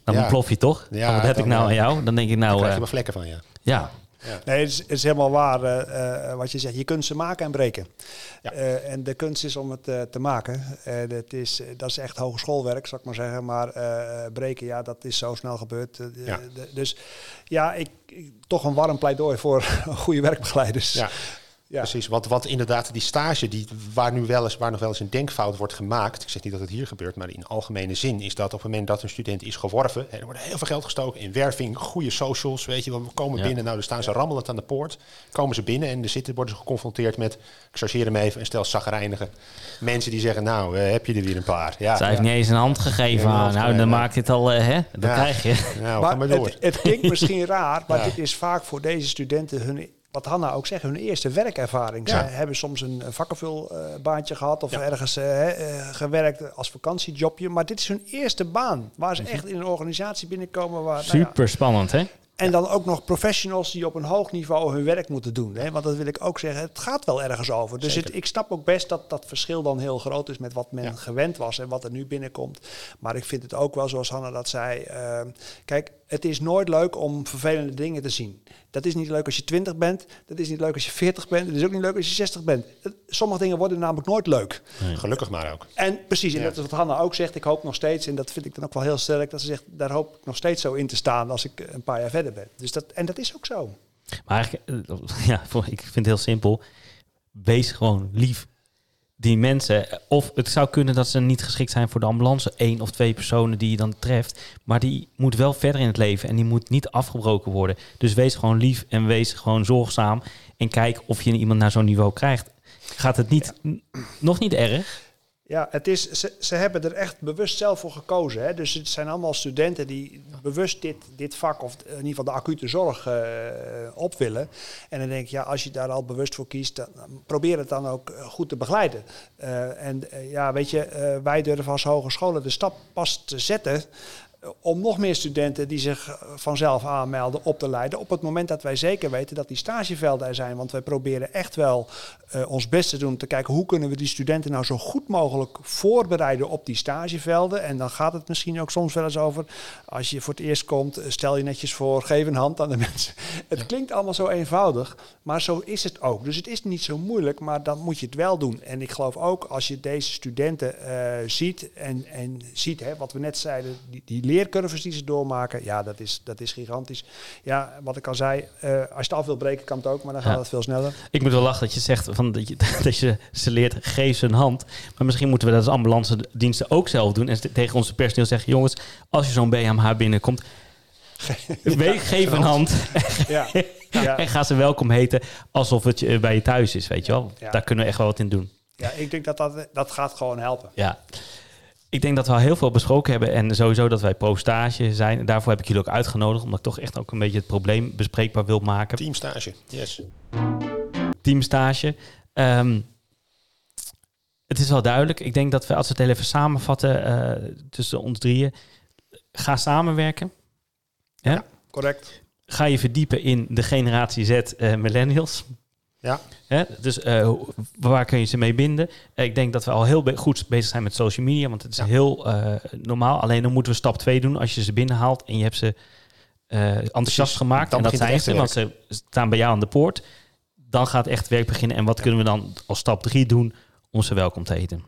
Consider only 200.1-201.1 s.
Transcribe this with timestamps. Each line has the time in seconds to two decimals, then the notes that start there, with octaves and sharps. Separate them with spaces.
200.33 A#2 D#3 B3
200.61 D4 A4
200.94 E2 F3 C4 D5 G#6